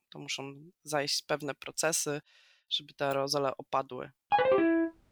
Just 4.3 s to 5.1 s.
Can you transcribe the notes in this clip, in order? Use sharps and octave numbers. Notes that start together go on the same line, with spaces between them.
G#5
B4
C5
G4
E4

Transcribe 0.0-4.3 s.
To muszą zajść pewne procesy, żeby te aerozole opadły